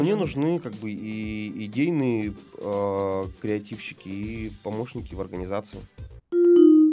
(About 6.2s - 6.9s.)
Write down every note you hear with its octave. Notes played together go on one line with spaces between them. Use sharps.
F4
F4
D#4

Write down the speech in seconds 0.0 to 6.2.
мне нужны как бы и идейные э, креативщики, и помощники в организации.